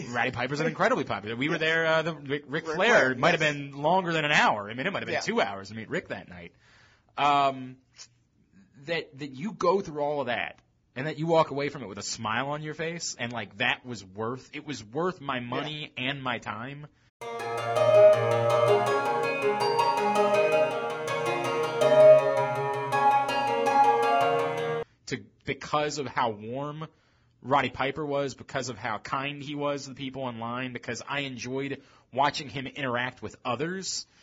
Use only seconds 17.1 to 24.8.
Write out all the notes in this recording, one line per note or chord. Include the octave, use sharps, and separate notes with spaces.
A#3
A#2 G#5
A#2 F5
A#2 D#5
G#3
A#2
A#2
A#2 D#5
G#3 F5
C#4 G#5
D#3
C#4
G#3
D#3 A#5
C#4 A#5
G#3 G#5
G#3 D#5
D#3 D#4
C#4
A#3
D#3
D#3 C#4
C#4 F4
D#3 A#4
A#3 A#4
C#3 D#5
C#4
C#3
C#3
C#3
C#3
C#4 G#5
C#4
C#4 A#5
A#3
C#4 G#5
A#3
C#4 F5
D#3
D#3
A#3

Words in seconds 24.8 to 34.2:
to because of how warm Roddy Piper was, because of how kind he was to the people in line, because I enjoyed watching him interact with others.